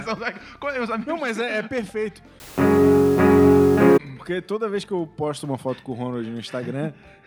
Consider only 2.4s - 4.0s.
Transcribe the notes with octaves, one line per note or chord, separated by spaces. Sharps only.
F#2 C#3 G#3
F#2 C#3 G#3
C#3 F3 G#3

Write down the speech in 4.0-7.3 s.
Porque toda vez que eu posto uma foto com o Ronald no Instagram,